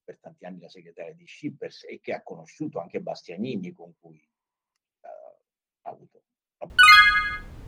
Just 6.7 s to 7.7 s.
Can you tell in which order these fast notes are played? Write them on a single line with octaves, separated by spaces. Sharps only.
F#6 D#6 C7 G#6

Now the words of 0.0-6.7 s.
per tanti anni la segretaria di Schippers e che ha conosciuto anche Bastianini con cui avuto una